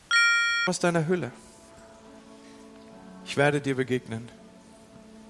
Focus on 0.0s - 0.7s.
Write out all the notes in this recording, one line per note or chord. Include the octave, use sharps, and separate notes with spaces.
F6 A#6 D7